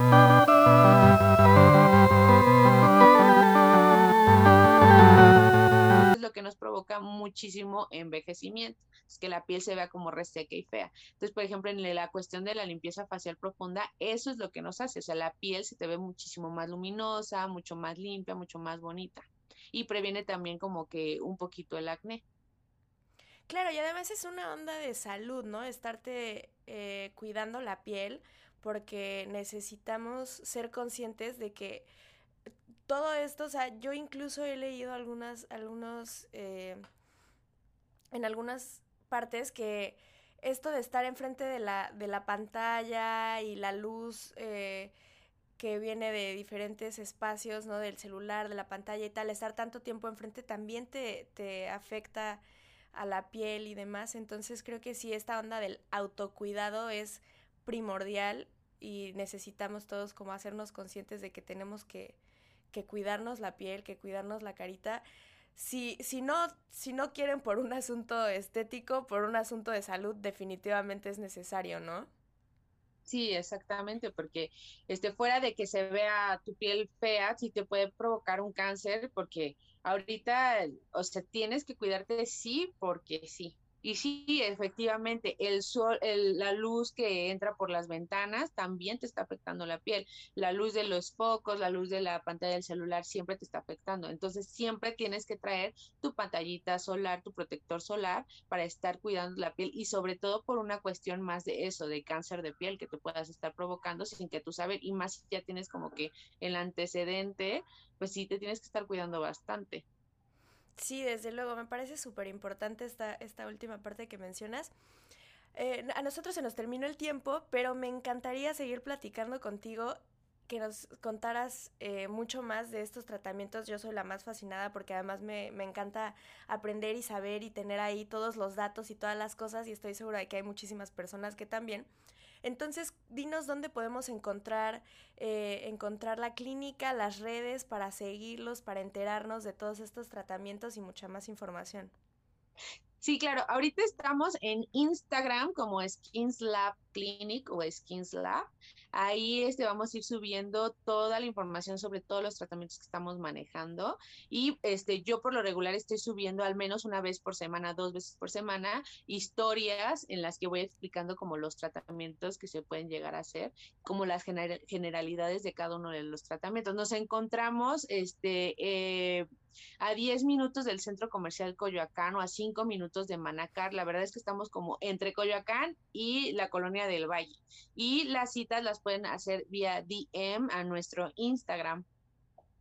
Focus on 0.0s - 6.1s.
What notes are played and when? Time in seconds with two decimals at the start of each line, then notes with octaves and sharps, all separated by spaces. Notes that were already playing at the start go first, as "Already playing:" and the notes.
Already playing: B2
0.12 D4 G5
0.30 D4
0.48 D4 E5
0.66 B2
0.84 G3
1.02 G2
1.20 G2
1.39 G2
1.45 B4
1.56 D3 C5
1.74 G3
1.93 G2
2.11 G2
2.29 B3
2.47 B2
2.65 G3
2.83 D4
3.01 B3 B4
3.15 G3 A4
3.29 G4
3.37 G3
3.42 A4
3.55 D4
3.73 F#3
3.91 A3
4.09 A3
4.27 G2
4.45 D4 G4
4.64 A3
4.81 G2 A4
4.91 G4
4.99 F#3 A4
5.17 A2 F#4
5.36 A2
5.53 A2
5.71 A2
5.90 G3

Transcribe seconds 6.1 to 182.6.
es lo que nos provoca muchísimo envejecimiento, es que la piel se vea como reseca y fea. Entonces, por ejemplo, en la cuestión de la limpieza facial profunda, eso es lo que nos hace, o sea, la piel se te ve muchísimo más luminosa, mucho más limpia, mucho más bonita. Y previene también como que un poquito el acné. Claro, y además es una onda de salud, ¿no? Estarte eh, cuidando la piel porque necesitamos ser conscientes de que todo esto, o sea, yo incluso he leído algunas, algunos, eh, en algunas partes que esto de estar enfrente de la, de la pantalla y la luz eh, que viene de diferentes espacios, ¿no? Del celular, de la pantalla y tal, estar tanto tiempo enfrente también te, te afecta a la piel y demás. Entonces creo que sí, esta onda del autocuidado es primordial y necesitamos todos como hacernos conscientes de que tenemos que, que cuidarnos la piel, que cuidarnos la carita. Si, si, no, si no quieren por un asunto estético, por un asunto de salud, definitivamente es necesario, ¿no? Sí, exactamente, porque este, fuera de que se vea tu piel fea, sí te puede provocar un cáncer, porque ahorita, o sea, tienes que cuidarte sí, porque sí. Y sí, efectivamente, el sol, la luz que entra por las ventanas también te está afectando la piel. La luz de los focos, la luz de la pantalla del celular siempre te está afectando. Entonces, siempre tienes que traer tu pantallita solar, tu protector solar para estar cuidando la piel y sobre todo por una cuestión más de eso, de cáncer de piel que te puedas estar provocando sin que tú sabes y más si ya tienes como que el antecedente, pues sí te tienes que estar cuidando bastante. Sí, desde luego, me parece súper importante esta, esta última parte que mencionas. Eh, a nosotros se nos terminó el tiempo, pero me encantaría seguir platicando contigo, que nos contaras eh, mucho más de estos tratamientos. Yo soy la más fascinada porque además me, me encanta aprender y saber y tener ahí todos los datos y todas las cosas y estoy segura de que hay muchísimas personas que también. Entonces, dinos dónde podemos encontrar, eh, encontrar la clínica, las redes para seguirlos, para enterarnos de todos estos tratamientos y mucha más información. Sí, claro. Ahorita estamos en Instagram como Skins Lab Clinic o Skins Lab. Ahí este, vamos a ir subiendo toda la información sobre todos los tratamientos que estamos manejando. Y este, yo por lo regular estoy subiendo al menos una vez por semana, dos veces por semana, historias en las que voy explicando como los tratamientos que se pueden llegar a hacer, como las generalidades de cada uno de los tratamientos. Nos encontramos este, eh, a 10 minutos del centro comercial Coyoacán o a 5 minutos de Manacar. La verdad es que estamos como entre Coyoacán y la colonia del Valle. Y las citas las pueden hacer vía DM a nuestro Instagram.